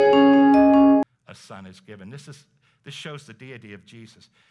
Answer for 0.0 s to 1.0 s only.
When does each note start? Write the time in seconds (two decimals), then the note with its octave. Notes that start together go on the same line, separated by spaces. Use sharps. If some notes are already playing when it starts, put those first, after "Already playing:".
Already playing: G#4 C#5
0.13 C#4
0.33 C#4
0.54 D#5
0.74 C#4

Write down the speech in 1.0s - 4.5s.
a son is given. This, is, this shows the deity of Jesus.